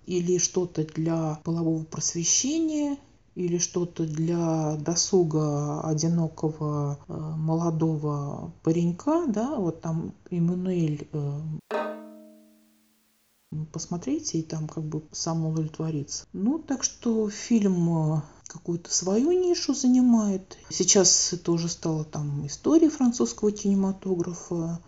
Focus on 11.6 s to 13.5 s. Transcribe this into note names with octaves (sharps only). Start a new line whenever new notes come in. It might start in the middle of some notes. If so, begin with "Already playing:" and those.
A3 D#4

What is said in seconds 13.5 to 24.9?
посмотрите, и там как бы сам удовлетворится. Ну, так что фильм э, какую-то свою нишу занимает. Сейчас это уже стало там историей французского кинематографа.